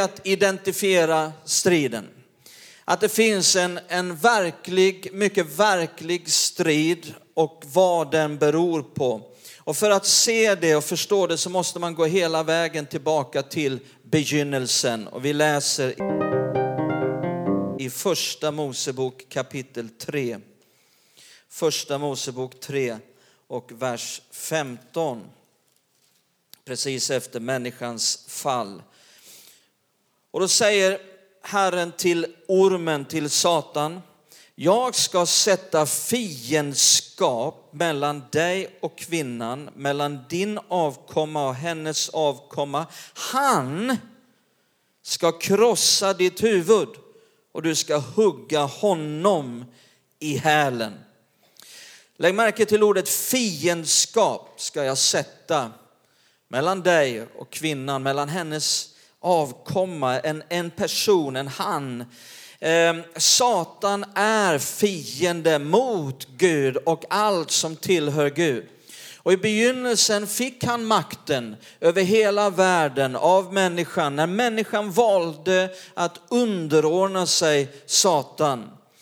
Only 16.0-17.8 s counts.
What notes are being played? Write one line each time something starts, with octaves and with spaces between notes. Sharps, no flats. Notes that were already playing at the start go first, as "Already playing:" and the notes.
Already playing: G3 C5
D#3
D#5
C3
C3 G5
D#3
F5
C3
F3
G2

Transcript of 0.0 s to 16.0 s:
är att identifiera striden. Att det finns en, en verklig, mycket verklig strid och vad den beror på. Och för att se det och förstå det så måste man gå hela vägen tillbaka till begynnelsen. Och vi läser